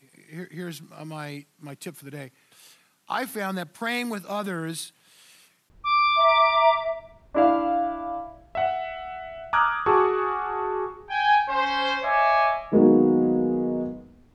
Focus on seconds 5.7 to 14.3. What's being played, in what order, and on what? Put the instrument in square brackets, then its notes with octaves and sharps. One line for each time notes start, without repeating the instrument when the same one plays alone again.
[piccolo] D6
[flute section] E5 A#5
[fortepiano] D4 E4 F5
[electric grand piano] E5 F#5
A#5 D6 D#6 F6 F#6 G#6
F#4 G#4 A5 C#6 E6
[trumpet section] G5 G#5
C#4 C5
C#5 D#5 E5 G#5 D6
[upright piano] D#3 F#3 G#3 A#3 B3 F#4